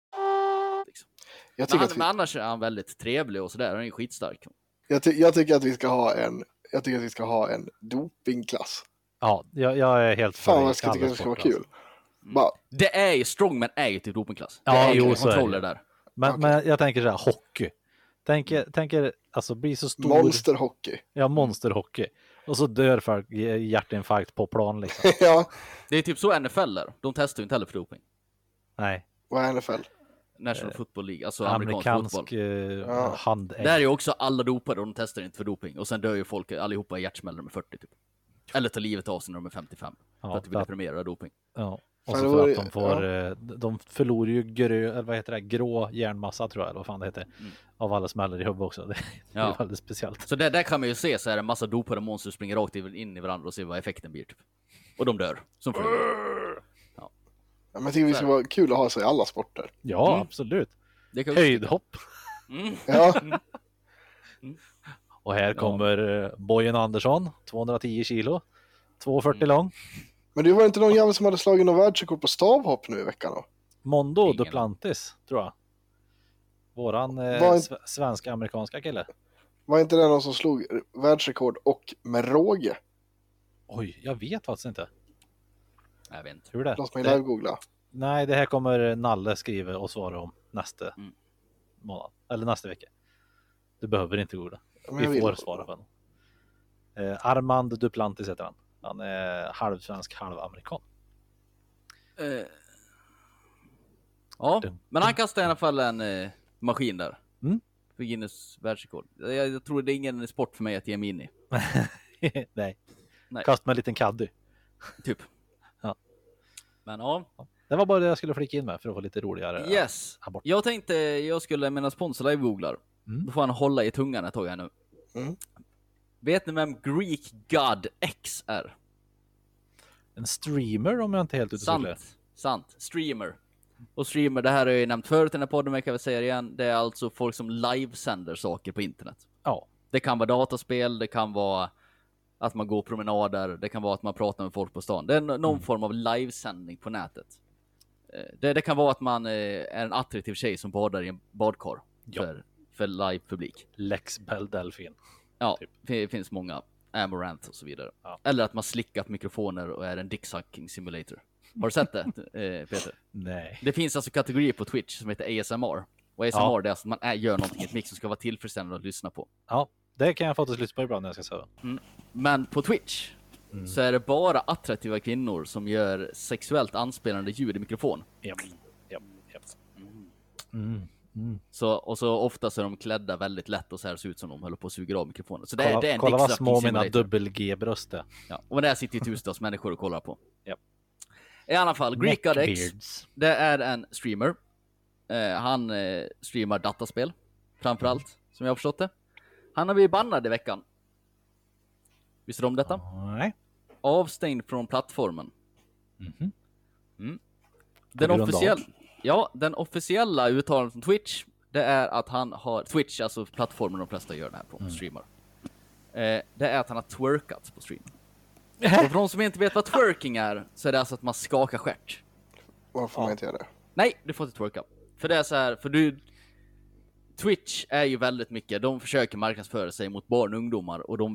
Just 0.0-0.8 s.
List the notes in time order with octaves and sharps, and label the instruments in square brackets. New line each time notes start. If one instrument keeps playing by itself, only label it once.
[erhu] G4